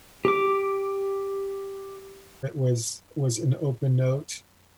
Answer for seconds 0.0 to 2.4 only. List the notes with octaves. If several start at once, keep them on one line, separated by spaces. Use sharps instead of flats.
G4 D6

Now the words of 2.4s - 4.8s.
it was was an open note